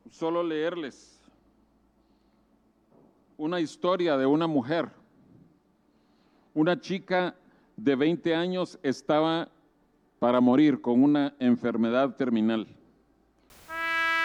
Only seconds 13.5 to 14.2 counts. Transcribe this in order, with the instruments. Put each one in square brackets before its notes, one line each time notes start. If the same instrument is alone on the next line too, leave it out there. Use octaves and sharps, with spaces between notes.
[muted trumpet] E4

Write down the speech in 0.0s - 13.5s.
solo leerles una historia de una mujer. Una chica de 20 años estaba para morir con una enfermedad terminal.